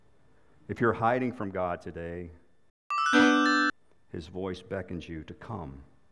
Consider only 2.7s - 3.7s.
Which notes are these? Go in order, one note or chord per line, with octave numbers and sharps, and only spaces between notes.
D6
E6
F#6
B3 D4 G6
A6